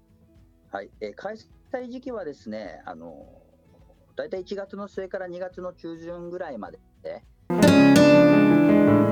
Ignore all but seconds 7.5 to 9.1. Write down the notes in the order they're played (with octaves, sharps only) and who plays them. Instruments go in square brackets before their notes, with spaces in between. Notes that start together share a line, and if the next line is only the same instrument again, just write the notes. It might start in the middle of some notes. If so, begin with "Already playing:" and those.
Already playing: [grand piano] F3 B3
[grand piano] G#3 [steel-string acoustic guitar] D4
[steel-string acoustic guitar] C#4
[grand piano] C#3
[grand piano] B3 [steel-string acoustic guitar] D4
[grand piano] F3
G#3
E3
G#3
A2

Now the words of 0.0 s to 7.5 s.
はい、えー開催時期はですね、あの 大体1月の末から2月の中旬ぐらいまで